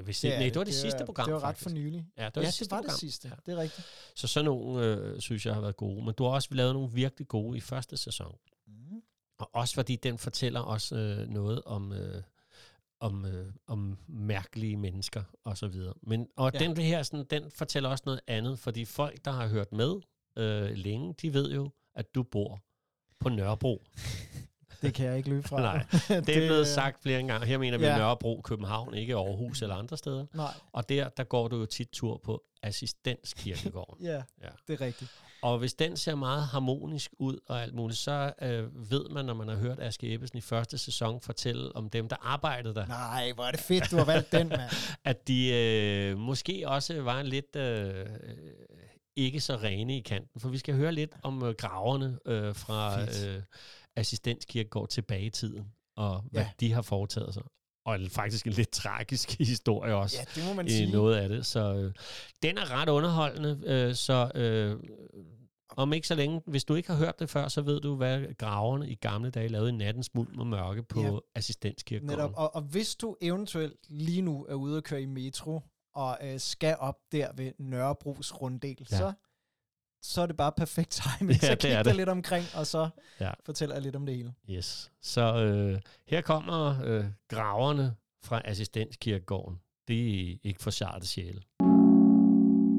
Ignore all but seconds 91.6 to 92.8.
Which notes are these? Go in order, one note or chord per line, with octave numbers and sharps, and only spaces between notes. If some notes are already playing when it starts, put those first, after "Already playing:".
Already playing: F#3 A3 C#4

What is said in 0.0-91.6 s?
Hvis det, nej, det var det, sidste program, Det var ret for nylig. Ja, det var ja, det sidste det var program. det sidste. Ja. Det er rigtigt. Så sådan nogle, øh, synes jeg, har været gode. Men du har også lavet nogle virkelig gode i første sæson. Og også fordi den fortæller også øh, noget om, øh, om, øh, om mærkelige mennesker og så videre. Men, og ja. den her, sådan, den fortæller også noget andet, fordi folk, der har hørt med øh, længe, de ved jo, at du bor på Nørrebro. Det kan jeg ikke løbe fra. Nej, Det er blevet sagt flere gange. Her mener vi Ja. Nørrebro, København, ikke Aarhus eller andre steder. Nej, Og der, der går du jo tit tur på assistenskirkegården. ja, Ja. det er rigtigt. Og hvis den ser meget harmonisk ud og alt muligt, så øh, ved man, når man har hørt Aske Ebbesen i første sæson fortælle om dem, der arbejdede der, Nej, hvor er det fedt, du har valgt den, mand. at de øh, måske også var lidt øh, øh, ikke så rene i kanten. For vi skal høre lidt om øh, graverne øh, fra øh, assistenskirkegård tilbage i tiden, og hvad Ja. de har foretaget sig. Og faktisk en lidt tragisk historie også Ja, det må man i sige. noget af det. Så øh, den er ret underholdende. Øh, så øh, om ikke så længe, hvis du ikke har hørt det før, så ved du, hvad graverne i gamle dage lavede i nattens mulm og mørke på ja. assistenskirkegården. Netop. Og, og hvis du eventuelt lige nu er ude og køre i metro, og øh, skal op der ved Nørrebros runddel, ja. Så, så er det bare perfekt timing. Ja, så det kig er dig lidt omkring, og så Ja. fortæller jeg lidt om det hele. Yes. Så øh, her kommer øh, graverne fra assistenskirkegården. Det er ikke for sarte sjæle.